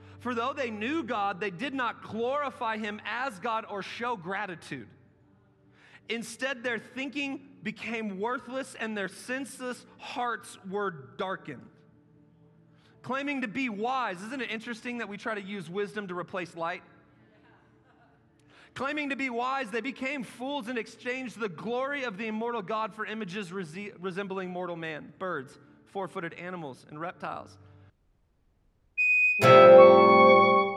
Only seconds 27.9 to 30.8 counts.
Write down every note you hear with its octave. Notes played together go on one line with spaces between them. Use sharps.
D#7
A2 C3 F3 G3 E5
C#6